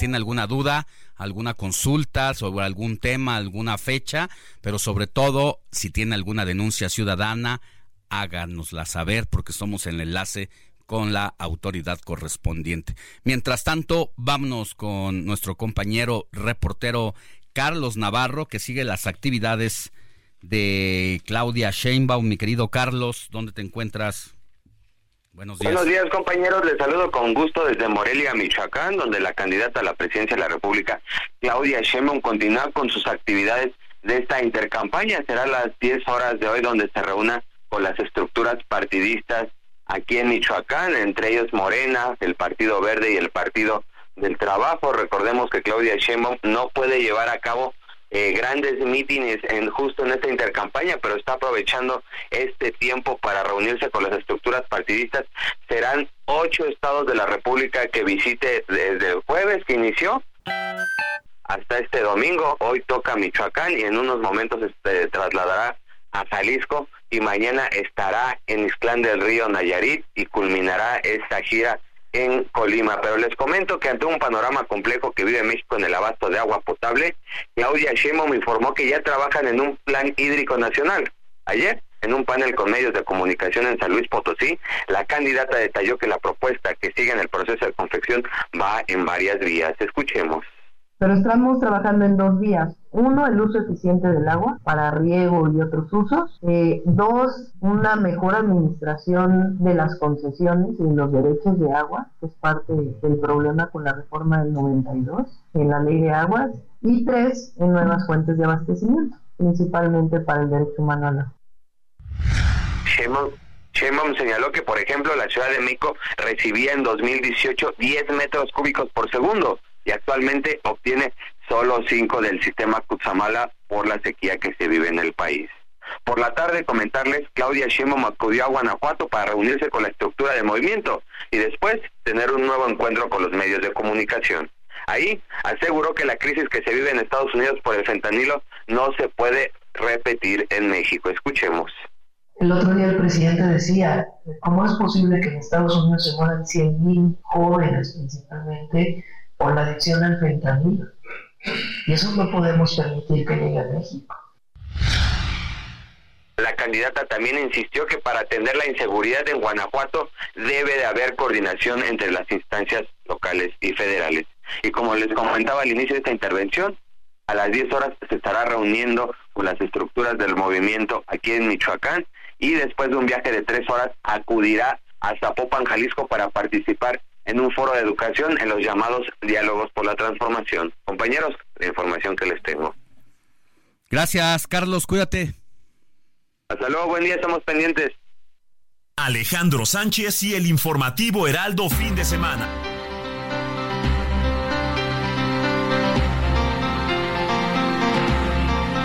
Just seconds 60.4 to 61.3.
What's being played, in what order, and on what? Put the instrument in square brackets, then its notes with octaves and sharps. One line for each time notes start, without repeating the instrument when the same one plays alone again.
[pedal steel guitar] F#3 E5 [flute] G5
[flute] G6
[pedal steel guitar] D5 G#5 A5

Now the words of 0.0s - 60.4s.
¿Tiene alguna duda, alguna consulta sobre algún tema, alguna fecha? Pero sobre todo, si tiene alguna denuncia ciudadana, háganosla saber porque somos el enlace con la autoridad correspondiente. Mientras tanto, vámonos con nuestro compañero reportero Carlos Navarro, que sigue las actividades de Claudia Sheinbaum. Mi querido Carlos, ¿dónde te encuentras? Buenos días. Buenos días, compañeros. Les saludo con gusto desde Morelia, Michoacán, donde la candidata a la presidencia de la República, Claudia Sheinbaum, continúa con sus actividades de esta intercampaña. Será las 10 horas de hoy donde se reúna con las estructuras partidistas aquí en Michoacán, entre ellos Morena, el Partido Verde y el Partido del Trabajo. Recordemos que Claudia Sheinbaum no puede llevar a cabo eh, grandes mítines en justo en esta intercampaña, pero está aprovechando este tiempo para reunirse con las estructuras partidistas. Serán ocho estados de la República que visite desde el jueves que inició